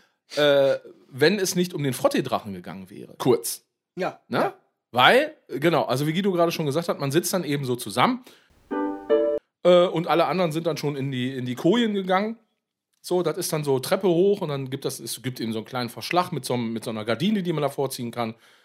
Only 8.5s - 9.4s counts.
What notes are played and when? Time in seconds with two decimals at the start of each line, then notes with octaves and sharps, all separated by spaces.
8.71 D4 G4 B4
9.09 E4 A4 D5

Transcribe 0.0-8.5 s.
äh, wenn es nicht um den Frottee-Drachen gegangen wäre. Kurz. ja, Ne? ja. Weil, genau, also wie Guido gerade schon gesagt hat, man sitzt dann eben so zusammen